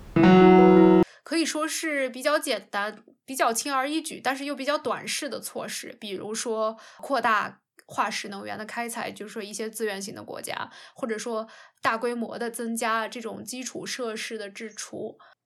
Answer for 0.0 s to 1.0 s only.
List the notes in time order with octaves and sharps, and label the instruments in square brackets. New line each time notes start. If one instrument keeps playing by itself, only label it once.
[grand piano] E3
[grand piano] F#3 [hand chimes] F#5
[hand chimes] E4
B4
E4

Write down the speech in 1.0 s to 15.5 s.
可以说是比较简单、比较轻而易举，但是又比较短视的措施，比如说扩大。化石能源的开采，就是说一些资源型的国家，或者说大规模的增加这种基础设施的支出。